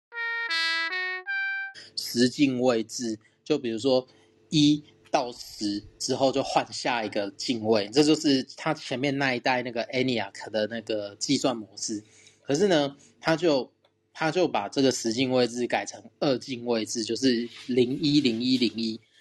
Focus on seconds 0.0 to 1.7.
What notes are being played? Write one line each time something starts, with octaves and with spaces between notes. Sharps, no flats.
A#4
E4
F#4
G5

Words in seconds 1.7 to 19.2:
十进位置，就比如说一。到十之后就换下一个进位，这就是他前面那一代那个 ENIAC 的那个计算模式。可是呢，他就他就把这个十进位制改成二进位制，就是零一零一零一。